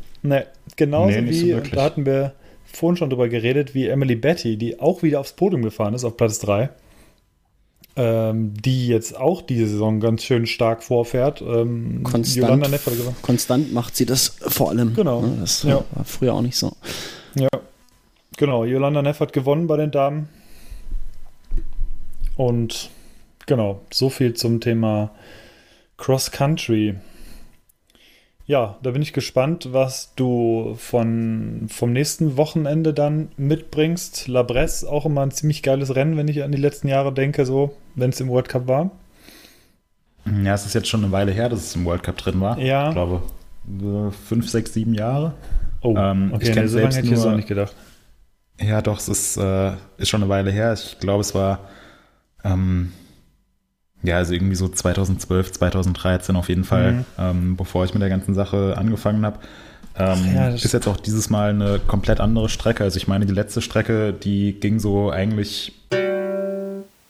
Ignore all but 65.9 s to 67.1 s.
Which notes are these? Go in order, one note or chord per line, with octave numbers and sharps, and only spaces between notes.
G3 F#4